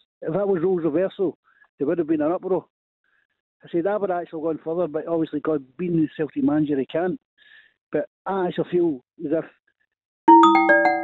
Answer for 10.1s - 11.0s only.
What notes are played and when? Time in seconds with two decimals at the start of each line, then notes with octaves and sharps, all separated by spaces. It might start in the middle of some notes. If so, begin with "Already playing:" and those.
10.28 E4
10.43 D#6
10.55 G5
10.69 D5
10.85 F#5